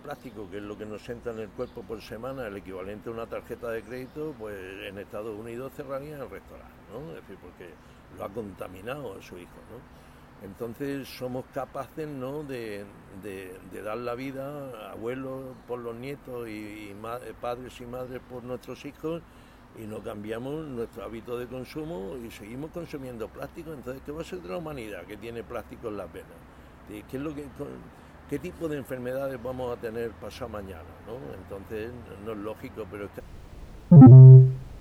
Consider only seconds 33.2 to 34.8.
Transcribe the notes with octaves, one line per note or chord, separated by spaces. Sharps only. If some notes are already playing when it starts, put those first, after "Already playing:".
F3
C#3
C4
A#2
C3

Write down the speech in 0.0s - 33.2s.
plástico, que es lo que nos entra en el cuerpo por semana, el equivalente a una tarjeta de crédito, pues en Estados Unidos cerrarían el restaurante, ¿no? Es decir, porque lo ha contaminado a su hijo, ¿no? Entonces somos capaces ¿no? de, de- dar la vida, abuelos por los nietos y, ma- padres y madres por nuestros hijos, y no cambiamos nuestro hábito de consumo y seguimos consumiendo plástico. Entonces, ¿qué va a ser de la humanidad que tiene plástico en las venas? ¿Qué, es lo que, ¿Qué tipo de enfermedades vamos a tener pasado mañana? ¿no? Entonces, no es lógico, pero es que